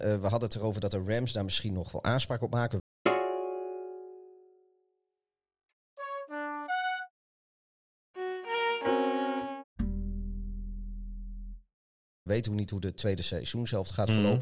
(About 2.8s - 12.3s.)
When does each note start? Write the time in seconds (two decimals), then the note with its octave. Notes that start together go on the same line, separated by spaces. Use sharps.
3.06 F4 F#4 G#4 C#5 D5 E5
5.98 C#5
6.30 D4
6.68 F#5
8.16 F#4
8.47 A#4
8.85 C4 C#4 F#4 A#4
9.79 E1 G3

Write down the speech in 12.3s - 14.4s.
We weten niet hoe de tweede seizoen zelf gaat verlopen.